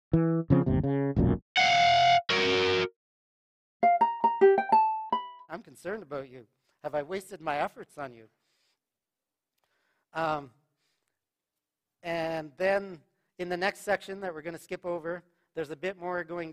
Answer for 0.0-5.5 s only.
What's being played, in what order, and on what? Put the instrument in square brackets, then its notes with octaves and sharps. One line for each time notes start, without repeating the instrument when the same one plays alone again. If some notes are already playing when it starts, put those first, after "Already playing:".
[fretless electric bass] E3
C#3 F3 C4
G1 D#2 C3
C#3
E1 B1 F#2 A#2
[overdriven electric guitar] F5 F#5
F#4 A#4
[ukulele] F5
A#5
A#5
G4
G5
A5
B5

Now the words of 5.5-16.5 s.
I'm concerned about you. Have I wasted my efforts on you? Um, and then in the next section that we're going to skip over, there's a bit more going